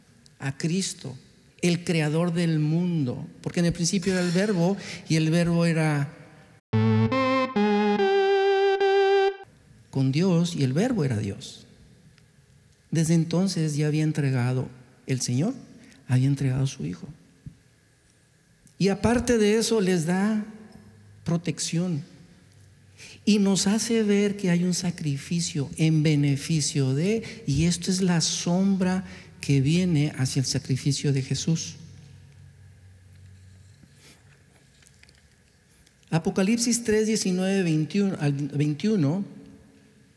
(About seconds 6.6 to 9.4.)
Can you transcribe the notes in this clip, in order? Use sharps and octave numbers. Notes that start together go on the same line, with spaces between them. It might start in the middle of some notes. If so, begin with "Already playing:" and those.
A2
C4
G#3
G4
G4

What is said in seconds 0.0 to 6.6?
a Cristo, el creador del mundo. Porque en el principio era el verbo y el verbo era